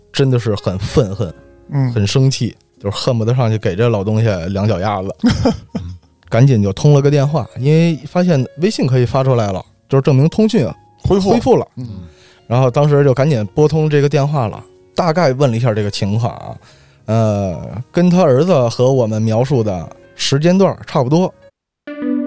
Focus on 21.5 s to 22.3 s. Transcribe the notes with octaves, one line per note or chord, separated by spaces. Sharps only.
D4
B3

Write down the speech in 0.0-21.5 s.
真的是很愤恨、嗯很生气，就是恨不得上去给这老东西两脚丫子。赶紧就通了个电话，因为发现微信可以发出来了，就是证明通讯恢复恢复了。嗯然后当时就赶紧拨通这个电话了，大概问了一下这个情况啊，呃，跟他儿子和我们描述的时间段差不多，